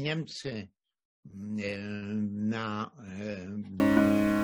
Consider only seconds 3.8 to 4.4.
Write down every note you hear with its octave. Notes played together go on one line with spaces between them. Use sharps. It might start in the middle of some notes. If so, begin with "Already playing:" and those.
Already playing: G#2 C#4
G#2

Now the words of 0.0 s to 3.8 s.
Niemcy e, na, e,